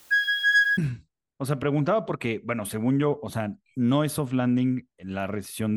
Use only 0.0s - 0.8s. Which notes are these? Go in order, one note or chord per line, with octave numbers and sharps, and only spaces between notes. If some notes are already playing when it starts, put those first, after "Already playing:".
G#6